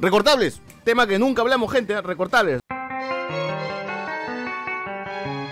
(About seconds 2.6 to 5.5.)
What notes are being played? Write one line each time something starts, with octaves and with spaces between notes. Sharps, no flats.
C4
C4
C5 C6
F4
D#3 C#5 C#6
G3
C5 C6
G3
F#4 A4 A5
D#4
B3
F#4
F#4
G3
G3 G#4 G#5
C#3